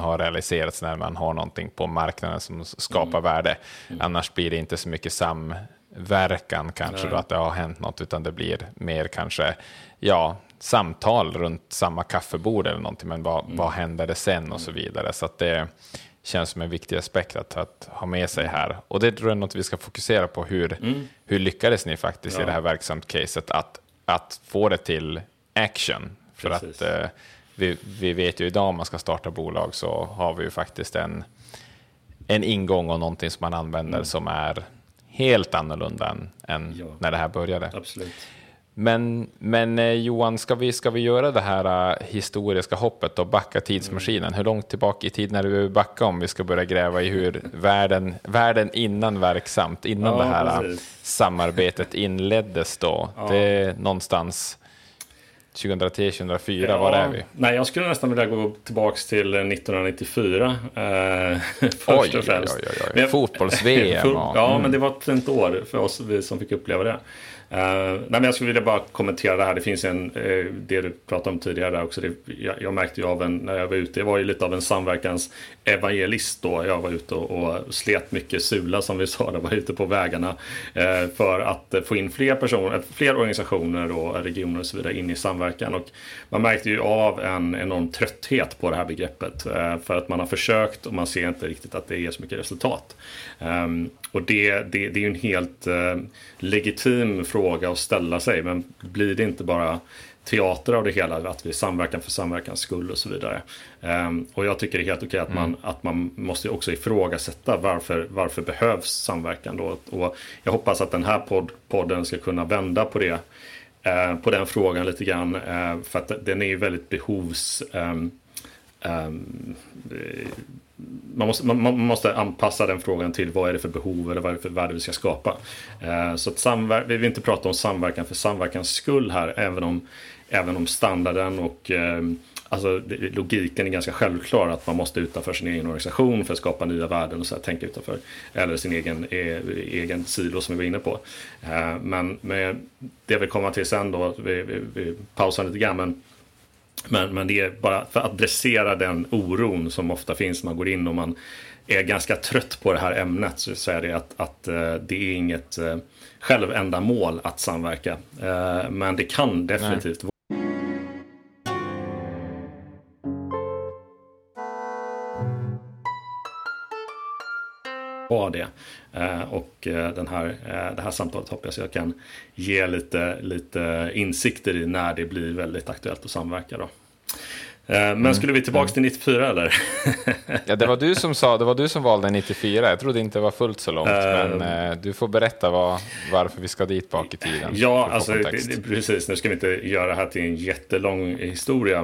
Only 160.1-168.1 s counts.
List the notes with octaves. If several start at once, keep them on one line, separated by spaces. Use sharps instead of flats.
F#2 B2 G#3 C#4 D4 F4
E2 G2 D3 C4 F4 F#4
F#2 C#3
A4 C5 C6
A3 B3 B4
G#2 B2
B5
E6
F6
A4
D6
F6
C4